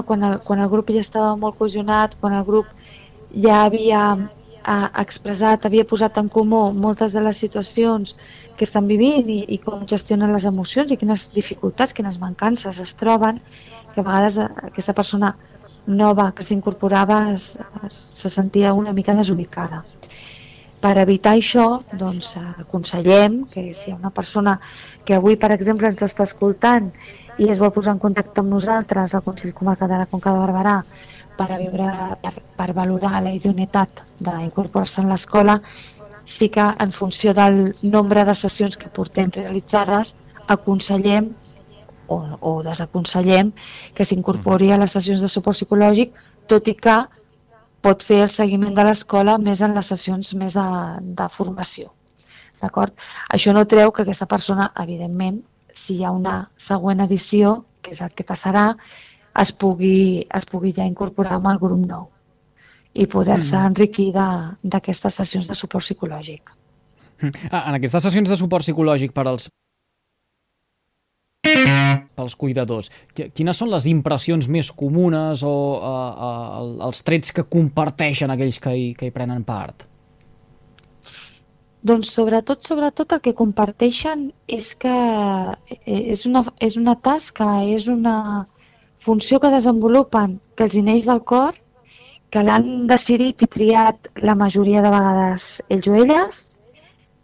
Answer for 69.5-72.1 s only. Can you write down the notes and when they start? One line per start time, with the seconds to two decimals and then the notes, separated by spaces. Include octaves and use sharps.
71.45 D#4
71.56 C4
71.66 C#3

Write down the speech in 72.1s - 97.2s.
pels cuidadors, quines són les impressions més comunes o uh, uh, els trets que comparteixen aquells que hi, que hi prenen part? Doncs sobretot, sobretot el que comparteixen és que és una, és una tasca, és una funció que desenvolupen que els neix del cor que l'han decidit i triat la majoria de vegades ells o elles